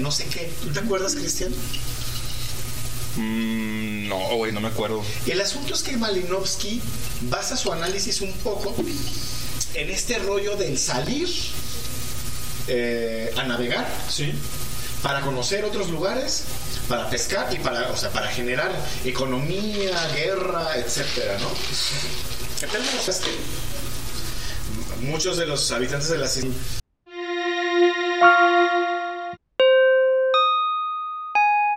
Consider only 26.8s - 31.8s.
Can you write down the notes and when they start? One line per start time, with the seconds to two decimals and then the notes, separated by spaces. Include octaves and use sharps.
27.05 F4 A#6
28.21 F5 C#6 F6
29.60 C5
30.34 D#6
31.35 G#5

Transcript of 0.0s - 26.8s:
no sé qué. ¿Tú te acuerdas, Cristian? Mm, no, güey, no me acuerdo. El asunto es que Malinowski basa su análisis un poco en este rollo del salir eh, a navegar Sí. para conocer otros lugares, para pescar y para, o sea, para generar economía, guerra, etcétera, ¿no? El término es que muchos de los habitantes de las islas